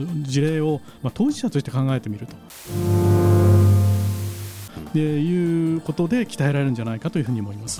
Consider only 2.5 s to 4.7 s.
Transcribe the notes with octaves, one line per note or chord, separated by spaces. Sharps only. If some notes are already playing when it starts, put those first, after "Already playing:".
G1 G#2 D3 F3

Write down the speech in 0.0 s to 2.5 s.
事例を、まあ、当事者として考えてみる